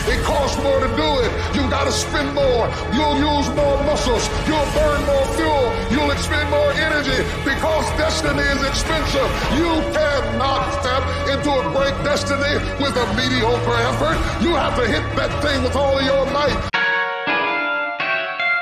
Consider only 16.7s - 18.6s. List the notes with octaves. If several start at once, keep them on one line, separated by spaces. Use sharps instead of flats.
A#4 C#5 F#5
D4 E4 G#4 A#4 B4
D4 F5
F#4 C#5 E5 G5
F5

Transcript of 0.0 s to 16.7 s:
It costs more to do it. You gotta spend more. You'll use more muscles. You'll burn more fuel. You'll expend more energy because destiny is expensive. You cannot step into a great destiny with a mediocre effort. You have to hit that thing with all of your might